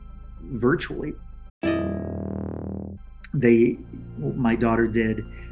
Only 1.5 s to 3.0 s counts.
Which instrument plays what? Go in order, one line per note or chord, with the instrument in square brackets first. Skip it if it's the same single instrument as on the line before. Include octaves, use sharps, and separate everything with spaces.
[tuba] D#1 [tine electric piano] F2 G3 [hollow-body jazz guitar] E4 D5 D#5